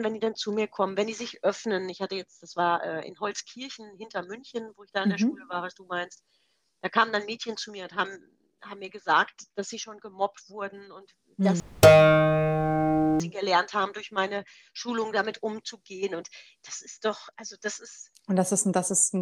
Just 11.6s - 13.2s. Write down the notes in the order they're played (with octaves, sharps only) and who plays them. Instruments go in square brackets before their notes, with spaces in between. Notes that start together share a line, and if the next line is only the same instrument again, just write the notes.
[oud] D#3